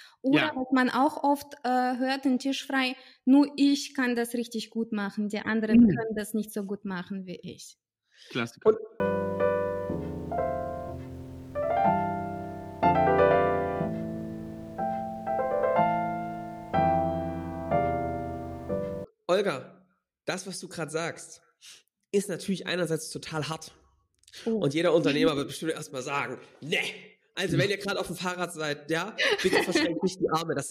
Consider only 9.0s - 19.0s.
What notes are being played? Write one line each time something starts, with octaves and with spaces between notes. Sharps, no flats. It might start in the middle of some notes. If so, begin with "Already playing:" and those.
Already playing: G2 F3 B4 D5
B4 D5
E2 D3 F3
F5
C5 E5
F2 C3 F3
D5
E5
F5
G5
G2 E3 F5 A5
F2 D3 F3 F5 A5
E5 G5
G4 B4
B4 D5
D5 F5
A2 E3
A2 F3 E5 G5
E5 G5
C5 E5
B4 D5
C5 E5
A2 E3 F5 A5
F2 E3 E5 G5
E2 C3 E3 D5 F5
G2 D3 F3 B4 D5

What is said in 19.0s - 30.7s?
Olga, das, was du gerade sagst, ist natürlich einerseits total hart. Oh. Und jeder Unternehmer wird bestimmt erstmal sagen, ne, also wenn ihr gerade auf dem Fahrrad seid, ja, bitte verschränkt nicht die Arme, das